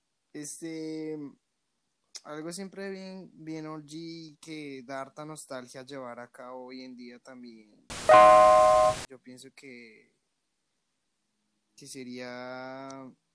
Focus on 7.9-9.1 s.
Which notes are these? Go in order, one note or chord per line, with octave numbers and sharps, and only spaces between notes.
D#5 F#5 C6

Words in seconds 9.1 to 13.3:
Yo pienso que, que sería